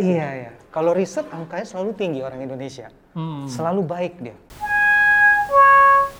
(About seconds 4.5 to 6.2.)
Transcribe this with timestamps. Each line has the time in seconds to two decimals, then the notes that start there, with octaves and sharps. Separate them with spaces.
4.61 G#5
5.49 C#5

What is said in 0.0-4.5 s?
Iya, iya. Kalau riset angkanya selalu tinggi orang Indonesia. Hmm. Selalu baik dia.